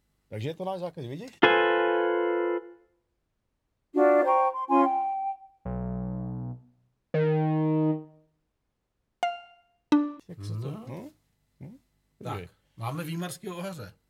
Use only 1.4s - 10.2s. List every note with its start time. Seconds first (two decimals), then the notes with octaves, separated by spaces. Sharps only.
1.43 F4 A4 B4 C5 G#5
3.95 D4 F4 F#4 D5
4.25 C5 G5 A#5 C#6
4.52 C6
4.69 C#4 F4 G#5 C6
4.83 G5
5.65 B1
7.14 D#3
9.23 F5
9.92 D4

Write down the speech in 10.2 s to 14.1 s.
Jak se to... No. No. Tak, máme výmarského ohaře.